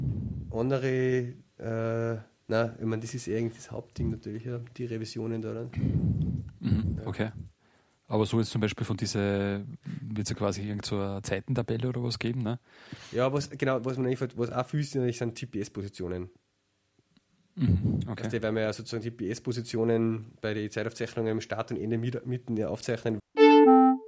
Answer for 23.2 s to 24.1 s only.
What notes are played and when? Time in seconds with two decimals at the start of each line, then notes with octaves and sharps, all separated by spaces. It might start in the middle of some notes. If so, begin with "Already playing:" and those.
23.38 D4 A4
23.66 C4